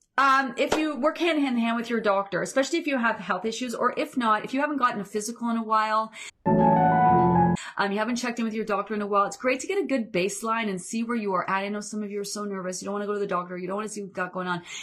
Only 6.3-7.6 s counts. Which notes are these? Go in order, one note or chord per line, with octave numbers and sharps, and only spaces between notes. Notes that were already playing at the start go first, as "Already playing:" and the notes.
A1 A2 F#3 C#4 A5
G#5
F#5
B5
F1 F2 F3 A5
G#5